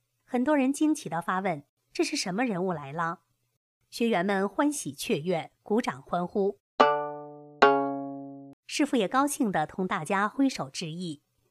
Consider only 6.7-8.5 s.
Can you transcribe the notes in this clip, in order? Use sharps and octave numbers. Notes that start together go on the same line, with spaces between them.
D3 D4
C#3 C#4